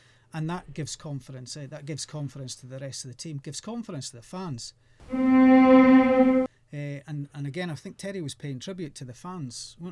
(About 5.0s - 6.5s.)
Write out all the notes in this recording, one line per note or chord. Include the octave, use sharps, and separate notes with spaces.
C4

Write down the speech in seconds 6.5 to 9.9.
Uh, and and again, I think Terry was paying tribute to the fans.